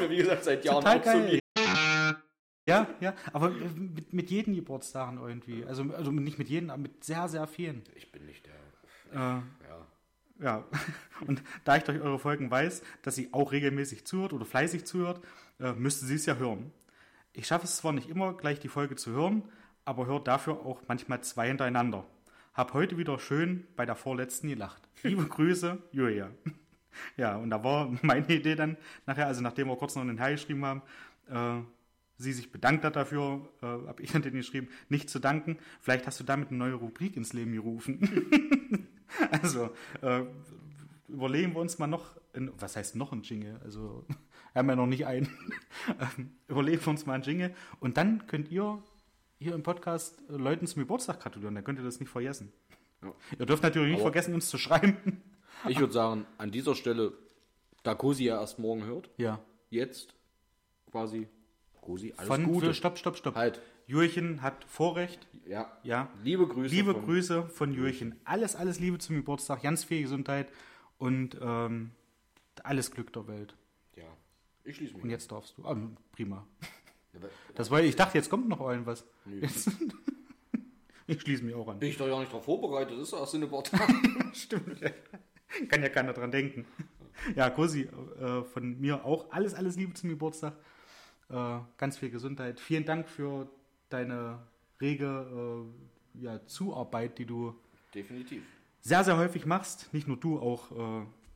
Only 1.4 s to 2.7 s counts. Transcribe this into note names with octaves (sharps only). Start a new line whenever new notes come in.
A3
F#2
D#3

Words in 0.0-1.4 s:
mir, wie gesagt, seit Jahren Total auch so geil, geht.